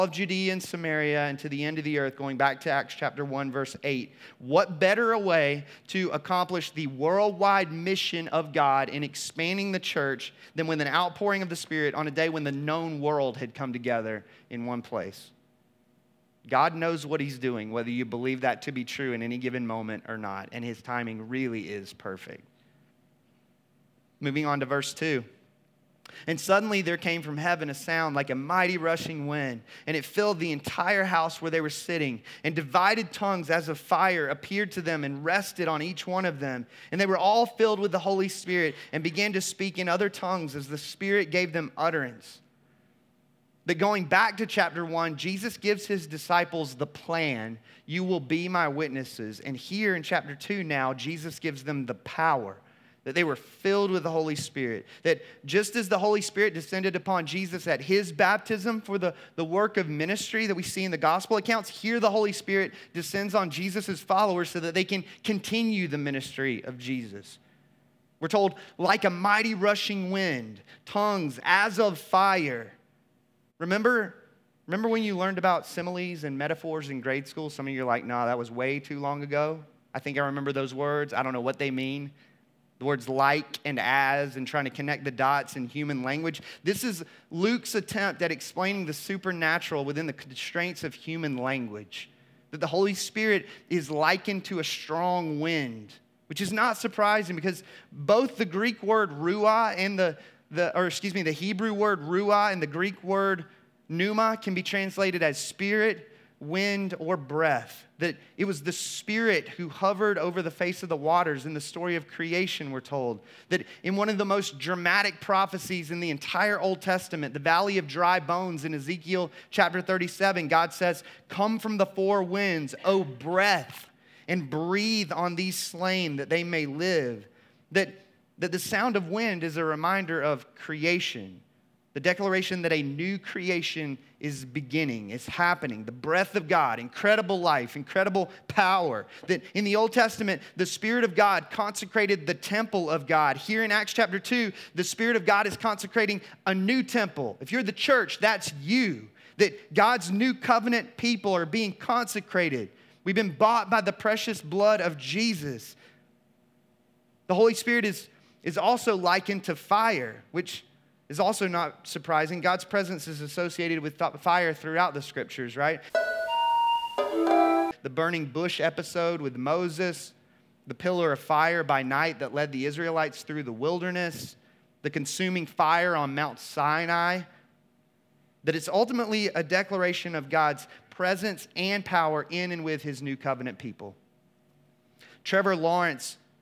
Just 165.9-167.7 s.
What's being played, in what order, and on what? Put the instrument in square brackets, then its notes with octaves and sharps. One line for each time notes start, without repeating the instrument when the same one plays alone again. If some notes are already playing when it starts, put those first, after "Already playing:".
[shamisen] E5 [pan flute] F#6
[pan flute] A#5
[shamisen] G#4 D5
[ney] E4 [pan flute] A4
[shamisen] G4 F5 [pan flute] G5